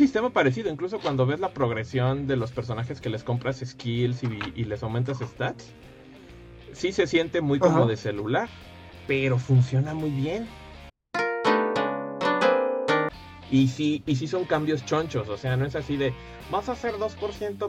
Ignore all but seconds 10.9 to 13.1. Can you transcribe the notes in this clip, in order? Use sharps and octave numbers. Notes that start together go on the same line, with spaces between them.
F4 A#4
A3 B3 D4 D#4 G4
C#3 G#3 D4
F#3 B3 D4
A#3 C4 G#4 B4
D#3 D4 A#4